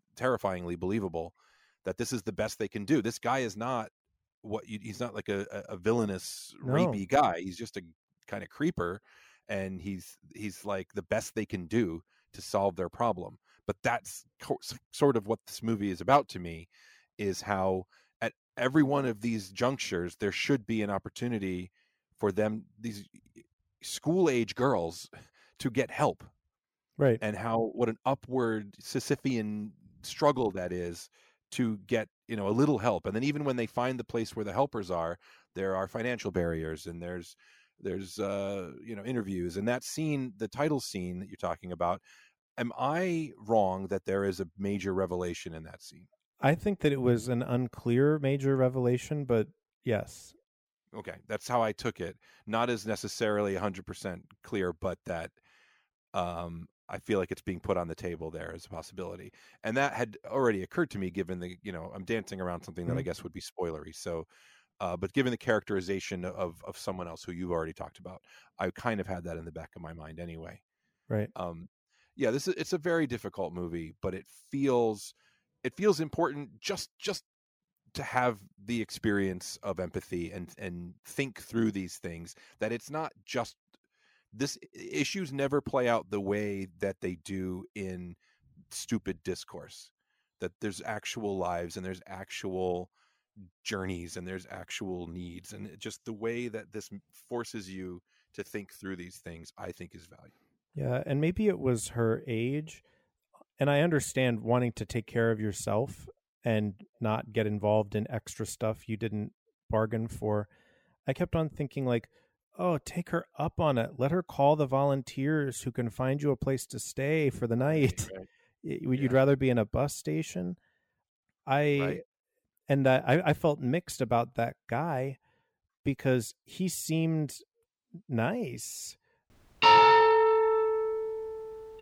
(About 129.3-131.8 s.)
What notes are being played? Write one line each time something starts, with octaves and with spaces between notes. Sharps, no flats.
A4 A#5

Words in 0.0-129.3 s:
terrifyingly believable that this is the best they can do. This guy is not what you, he's not like a, a villainous no. rapey guy. He's just a kind of creeper, and he's he's like the best they can do to solve their problem. But that's co- sort of what this movie is about to me, is how at every one of these junctures there should be an opportunity for them these school age girls to get help. Right. And how what an upward sisyphean struggle that is to get you know a little help. And then even when they find the place where the helpers are there are financial barriers and there's there's uh you know interviews. And that scene the title scene that you're talking about am i wrong that there is a major revelation in that scene? I think that it was an unclear major revelation but yes okay that's how i took it not as necessarily 100% clear but that um I feel like it's being put on the table there as a possibility. And that had already occurred to me given the, you know, I'm dancing around something that mm-hmm. I guess would be spoilery. So, uh, but given the characterization of, of someone else who you've already talked about, I kind of had that in the back of my mind anyway. Right. Um, yeah, this is, it's a very difficult movie, but it feels, it feels important just, just to have the experience of empathy and, and think through these things that it's not just this issues never play out the way that they do in stupid discourse. That there's actual lives and there's actual journeys and there's actual needs and just the way that this forces you to think through these things i think is valuable. Yeah and maybe it was her age and I understand wanting to take care of yourself and not get involved in extra stuff you didn't bargain for. I kept on thinking like, oh, take her up on it. Let her call the volunteers who can find you a place to stay for the night. Right. You'd Yeah. rather be in a bus station. I Right. and I, I felt mixed about that guy because he seemed nice.